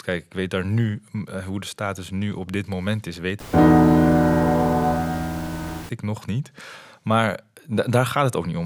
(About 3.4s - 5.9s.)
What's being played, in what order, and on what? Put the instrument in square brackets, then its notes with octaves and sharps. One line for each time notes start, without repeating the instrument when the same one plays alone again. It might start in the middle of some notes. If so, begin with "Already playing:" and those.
[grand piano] E2 D#4 [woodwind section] B2 D3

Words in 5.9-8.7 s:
ik nog niet. Maar daar gaat het ook niet om.